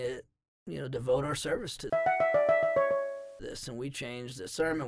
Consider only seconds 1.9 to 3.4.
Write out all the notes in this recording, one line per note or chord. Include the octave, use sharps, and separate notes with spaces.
E5
F#5
E5
D5
E5
E5
C#5
C#5